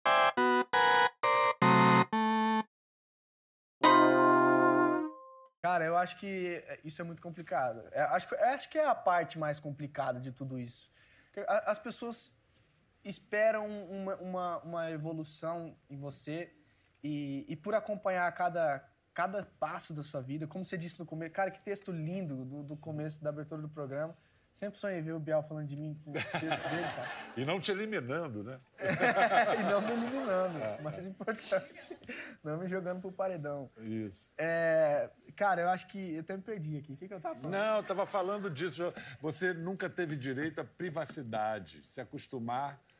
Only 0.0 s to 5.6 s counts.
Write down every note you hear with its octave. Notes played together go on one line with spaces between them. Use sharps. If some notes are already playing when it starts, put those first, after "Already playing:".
C5 D5 E5 G5 G#5
B3 F#4
A#4 B4 F#5 G#5
A#4 C5 D5
C3 F#3 A3 A#5 C6 D#6
A3
C3 D#4 F4 C5 B5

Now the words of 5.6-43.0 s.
Cara, eu acho que isso é muito complicado. É, acho, acho que é a parte mais complicada de tudo isso. As pessoas esperam uma, uma, uma evolução em você e, e por acompanhar cada, cada passo da sua vida, como você disse no começo, cara, que texto lindo do, do começo da abertura do programa. Sempre sonhei ver o Bial falando de mim com o texto dele, cara. E não te eliminando, né? É, e não me eliminando. É, mais é. importante, não me jogando pro paredão. Isso. É, cara, eu acho que. Eu até me perdi aqui. O que, que eu tava falando? Não, eu tava falando disso. Você nunca teve direito à privacidade, se acostumar